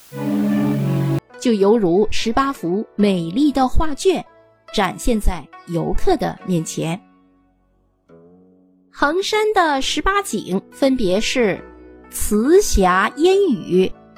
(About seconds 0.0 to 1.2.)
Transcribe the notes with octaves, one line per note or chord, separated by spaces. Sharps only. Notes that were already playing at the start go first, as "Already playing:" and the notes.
C#3 G#3 D4 B4
D5
C#3 F#3 C#4 E4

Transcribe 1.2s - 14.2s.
就犹如十八幅美丽的画卷。展现在游客的面前。衡山的十八景分别是：慈霞烟雨、